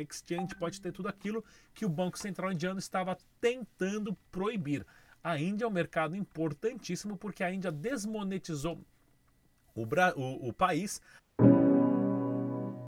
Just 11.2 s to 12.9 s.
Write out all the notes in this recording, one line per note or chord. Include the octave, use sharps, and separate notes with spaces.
B2 E3 G3 C#4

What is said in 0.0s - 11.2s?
exchange, pode ter tudo aquilo que o Banco Central Indiano estava tentando proibir. A Índia é um mercado importantíssimo porque a Índia desmonetizou o, o, o país